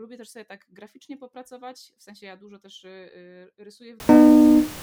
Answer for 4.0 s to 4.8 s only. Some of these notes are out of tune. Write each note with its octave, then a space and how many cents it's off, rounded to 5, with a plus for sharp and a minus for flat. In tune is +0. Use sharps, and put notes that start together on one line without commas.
B3 +0 D#4 -40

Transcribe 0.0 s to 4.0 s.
Lubię też sobie tak graficznie popracować, w sensie ja dużo też e, e, rysuję w